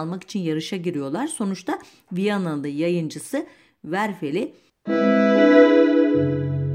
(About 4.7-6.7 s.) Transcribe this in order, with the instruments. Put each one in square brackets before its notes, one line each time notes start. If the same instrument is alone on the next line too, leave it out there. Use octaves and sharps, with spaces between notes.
[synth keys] G#3 C4 [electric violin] E4 B4
[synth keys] D4 G#4
F#2 C#3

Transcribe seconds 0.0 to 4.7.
almak için yarışa giriyorlar. Sonuçta Viyana'lı yayıncısı Verfeli